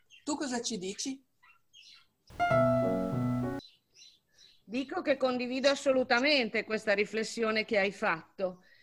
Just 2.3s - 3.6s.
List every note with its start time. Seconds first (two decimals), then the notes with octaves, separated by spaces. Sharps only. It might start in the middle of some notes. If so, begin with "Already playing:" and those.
2.40 F5
2.50 B2 E5
2.82 F#3 A#3 C#4 F#4
3.12 B2
3.43 C#4 F#4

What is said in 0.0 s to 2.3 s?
Tu cosa ci dici?